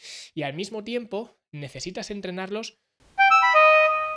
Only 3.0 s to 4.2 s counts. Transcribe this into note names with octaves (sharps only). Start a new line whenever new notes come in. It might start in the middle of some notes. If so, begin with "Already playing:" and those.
G5
E6
B5
D#5